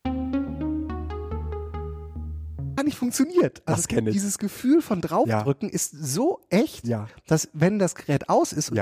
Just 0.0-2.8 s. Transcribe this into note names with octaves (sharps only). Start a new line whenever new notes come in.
D#2 C4
C#4
D#2
D#4
D#2 F#4
G#4
D#2 A4
G#4
D#2 G#4
D#2
C#3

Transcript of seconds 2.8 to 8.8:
gar nicht funktioniert. Das Also kenn ich. Dieses Gefühl von draufdrücken ist so echt, Ja. dass wenn das Gerät aus ist und Ja.